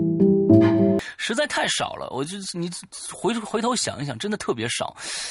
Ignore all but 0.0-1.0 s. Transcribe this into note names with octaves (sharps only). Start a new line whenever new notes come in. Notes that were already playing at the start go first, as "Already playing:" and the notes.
Already playing: A2 E3 G3
G3
A2
G3